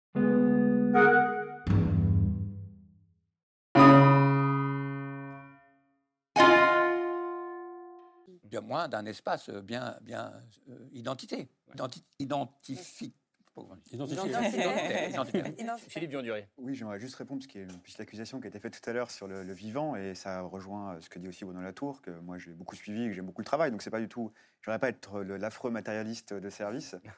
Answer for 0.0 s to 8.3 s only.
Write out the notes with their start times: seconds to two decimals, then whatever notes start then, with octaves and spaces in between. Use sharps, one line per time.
0.15 D2 G#3 B3
0.94 G#4 A#4 F#5
1.67 E2 G2
3.75 C#3 B5 D#6
6.36 F4 D#5 F#5 G#5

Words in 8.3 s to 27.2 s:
de moins d'un espace bien, bien euh, identité, identifié, Philippe Bionduré. Oui, j'aimerais juste répondre, parce qu'il y a une petite accusation qui a été faite tout à l'heure sur le, vivant, et ça rejoint ce que dit aussi Bruno Latour, que moi j'ai beaucoup suivi et que j'aime beaucoup le travail, donc c'est pas du tout. Je pas être l'affreux matérialiste de service,